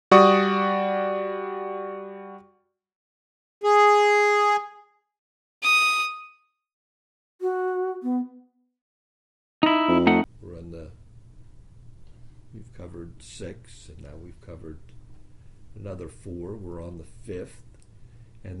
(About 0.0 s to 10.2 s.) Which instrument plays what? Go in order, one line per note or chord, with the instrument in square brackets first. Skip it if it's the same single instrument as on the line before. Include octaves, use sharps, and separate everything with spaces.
[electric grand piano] G3 F#4 D5 C#6 D#6
[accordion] G#4
[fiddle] D#6
[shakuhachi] F#4
B3
[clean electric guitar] D#4 E4
[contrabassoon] F2
[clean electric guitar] A3 D#4 F#5